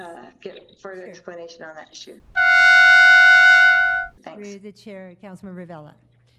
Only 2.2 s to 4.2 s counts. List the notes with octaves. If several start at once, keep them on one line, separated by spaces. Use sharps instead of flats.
F5 F#5